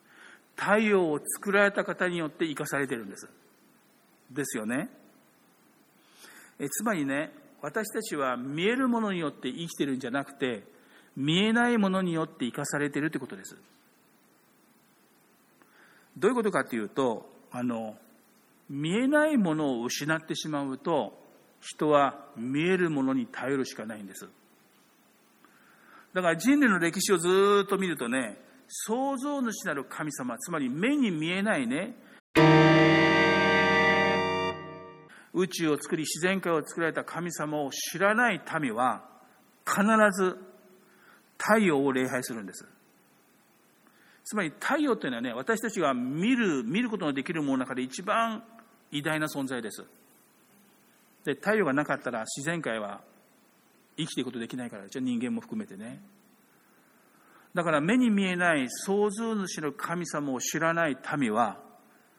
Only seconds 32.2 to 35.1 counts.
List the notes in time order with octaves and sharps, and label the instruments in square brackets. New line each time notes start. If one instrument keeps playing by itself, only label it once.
[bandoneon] F#2 A#5 D6 [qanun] D#3 E4 [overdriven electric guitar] G3 D#5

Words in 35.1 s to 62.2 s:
宇宙を作り自然界を作られた神様を知らない民は、必ず太陽を礼拝するんです。つまり太陽というのはね、私たちが見る、見ることのできるものの中で一番偉大な存在です。で、太陽がなかったら自然界は生きていくことできないからじゃ人間も含めてね。だから目に見えない創造主の神様を知らない民は、